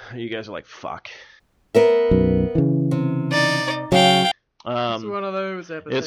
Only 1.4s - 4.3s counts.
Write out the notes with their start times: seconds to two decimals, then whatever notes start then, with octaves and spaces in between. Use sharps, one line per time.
1.75 B3 A#4 E5
2.11 B1 F#2
2.55 C#3 E3
2.91 C3
3.31 D#4 D5
3.92 C#3 F#3 F5 G5